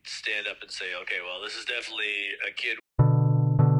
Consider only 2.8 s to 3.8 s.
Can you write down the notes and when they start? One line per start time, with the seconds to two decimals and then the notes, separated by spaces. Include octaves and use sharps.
2.99 B2 D3
3.59 B2 D3